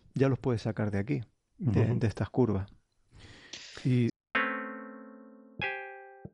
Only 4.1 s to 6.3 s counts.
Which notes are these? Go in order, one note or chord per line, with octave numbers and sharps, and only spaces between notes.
A3 C4 C#4 B4 C#5
G4 C5 G#5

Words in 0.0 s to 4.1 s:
ya los puedes sacar de aquí, de, estas curvas. Y...